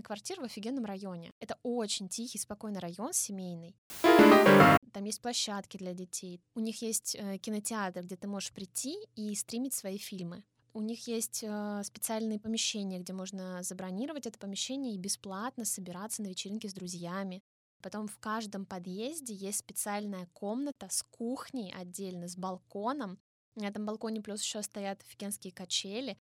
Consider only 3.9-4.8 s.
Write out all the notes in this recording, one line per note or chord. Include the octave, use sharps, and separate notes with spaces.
E4 F4 G#4 A#4
G#3 A3 D4 E4
G4 D#5
D3 G3 A#4 C5 C#5
G#1 F2 D#3 F5 C#6 E6